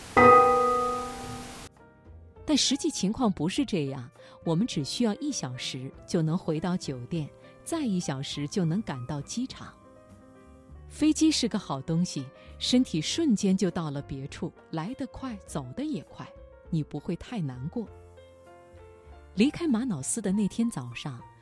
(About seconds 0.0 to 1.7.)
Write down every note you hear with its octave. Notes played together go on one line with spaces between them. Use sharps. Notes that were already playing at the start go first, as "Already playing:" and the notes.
B3 A#4 F#5 G5 D#6 B6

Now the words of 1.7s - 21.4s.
但实际情况不是这样，我们只需要一小时就能回到酒店，再一小时就能赶到机场。飞机是个好东西，身体瞬间就到了别处，来得快，走得也快，你不会太难过。离开玛瑙斯的那天早上，